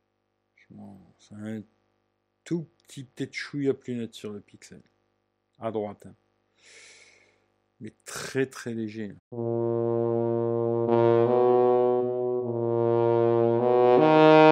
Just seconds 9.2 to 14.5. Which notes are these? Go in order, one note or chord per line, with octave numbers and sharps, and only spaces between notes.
A#2
A#2
B2
B2
A#2
B2
D#3